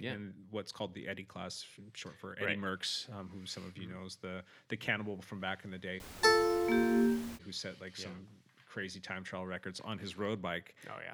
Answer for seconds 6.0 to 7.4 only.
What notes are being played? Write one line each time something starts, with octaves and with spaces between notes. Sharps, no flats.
F4 A4 A5
A#3 G4